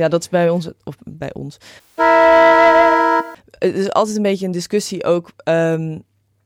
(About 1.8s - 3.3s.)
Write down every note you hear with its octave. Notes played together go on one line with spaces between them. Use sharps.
E4 A#4 E5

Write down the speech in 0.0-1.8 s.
Ja, dat is bij ons, of bij ons.